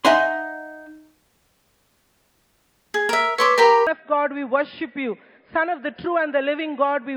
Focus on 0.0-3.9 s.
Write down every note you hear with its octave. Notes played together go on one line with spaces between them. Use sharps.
D#4 D#5 E5 F#5 G#5 C6
G#4
A#4 E5
B4 C#5 C6 D6 E6
G4 A#4 G5 A#5 B5